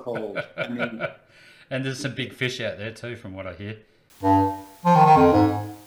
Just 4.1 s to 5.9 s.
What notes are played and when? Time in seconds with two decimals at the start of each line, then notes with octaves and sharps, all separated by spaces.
4.23 G2
4.85 F3
4.95 D#3
5.06 D#3
5.17 F2
5.32 G#2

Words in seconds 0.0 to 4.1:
cold. I mean, and there's some big fish out there too, from what I hear.